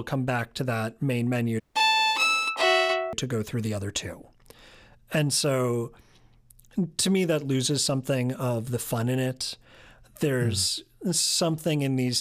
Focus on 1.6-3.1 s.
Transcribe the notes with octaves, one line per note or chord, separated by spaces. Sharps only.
A5
E6
F#4 E5